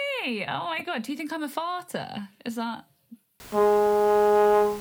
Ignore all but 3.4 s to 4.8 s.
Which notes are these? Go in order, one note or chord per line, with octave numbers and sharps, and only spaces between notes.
G#3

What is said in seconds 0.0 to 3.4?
me? Oh my god, do you think I'm a farter? Is that.